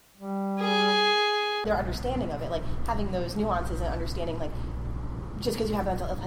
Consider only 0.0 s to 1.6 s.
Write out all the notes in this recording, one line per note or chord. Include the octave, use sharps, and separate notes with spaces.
G3
G#4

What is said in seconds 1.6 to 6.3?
their understanding of it, like having those nuances and understanding, like just because you have a mental